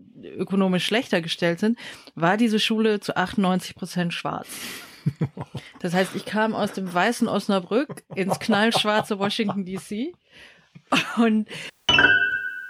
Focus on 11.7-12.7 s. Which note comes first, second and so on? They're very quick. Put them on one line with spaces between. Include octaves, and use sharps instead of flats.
F#7 E7 G6 F#6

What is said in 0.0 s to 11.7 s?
ökonomisch schlechter gestellt sind, war diese Schule zu 98 Prozent schwarz. Das heißt, ich kam aus dem weißen Osnabrück ins knallschwarze Washington DC. Und